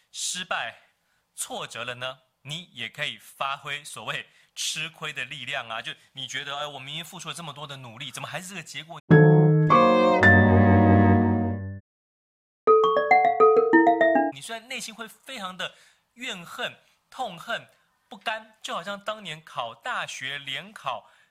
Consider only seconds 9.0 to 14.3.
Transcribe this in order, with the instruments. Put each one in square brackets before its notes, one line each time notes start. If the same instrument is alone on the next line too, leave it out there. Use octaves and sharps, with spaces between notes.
[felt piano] D#3 A4 G#6 [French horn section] F3 F#3
[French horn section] F#3 A#3 D#4 [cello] C5 [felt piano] C#6 D6
[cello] G2 [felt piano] A6
[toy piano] A4
C#6
D5
F#5
F5
A4
A#4
E4
F5
E5
D4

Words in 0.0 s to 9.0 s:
失败、挫折了呢，你也可以发挥所谓吃亏的力量啊。就你觉得，哎，我明明付出了这么多的努力，怎么还是这个结果？